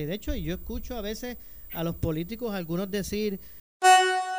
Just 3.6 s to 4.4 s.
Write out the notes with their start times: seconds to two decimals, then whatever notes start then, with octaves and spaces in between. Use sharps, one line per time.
3.83 F#4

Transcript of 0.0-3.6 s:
Y de hecho, yo escucho a veces a los políticos, algunos decir